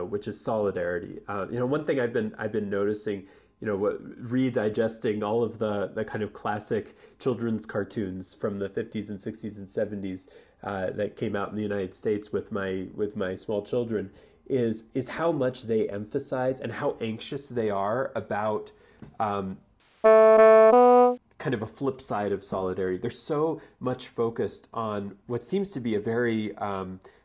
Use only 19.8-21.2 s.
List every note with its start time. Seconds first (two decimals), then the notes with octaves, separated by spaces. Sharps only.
20.04 A3
20.38 A3
20.72 B3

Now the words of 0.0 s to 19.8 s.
which is solidarity. Uh, you know, one thing I've been I've been noticing you know, redigesting all of the the kind of classic children's cartoons from the 50s and 60s and 70s uh, that came out in the United States with my with my small children is is how much they emphasize and how anxious they are about um,